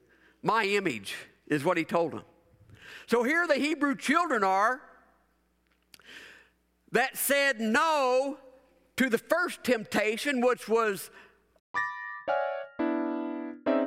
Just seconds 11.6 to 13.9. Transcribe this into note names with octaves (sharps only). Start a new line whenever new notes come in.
B5 D6 A6 A#6
C#5 D5 E5 F#5 G#5 F6
B3 D4 E4
C4 C#4 D#4 G#4 D5 E5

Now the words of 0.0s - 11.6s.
my image, is what he told them. So here the Hebrew children are that said no to the first temptation, which was